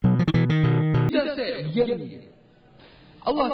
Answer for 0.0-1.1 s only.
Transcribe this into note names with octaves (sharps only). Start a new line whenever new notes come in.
B2 F#3
F3
D#3
B2 E3
D#3
B2
B2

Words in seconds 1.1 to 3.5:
da se vjeruje. Allah